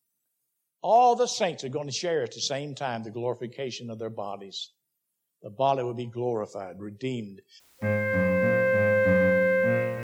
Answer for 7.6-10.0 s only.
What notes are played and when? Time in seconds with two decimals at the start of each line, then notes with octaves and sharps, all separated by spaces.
7.81 G#2 C5
8.13 F#2
8.43 A#2
8.73 G#2
9.04 F#2
9.65 A#2